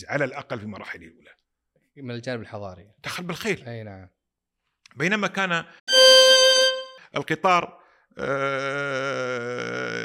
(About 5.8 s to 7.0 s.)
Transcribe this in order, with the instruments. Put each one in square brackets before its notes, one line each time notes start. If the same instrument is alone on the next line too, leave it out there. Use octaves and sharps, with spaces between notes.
[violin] C5 G6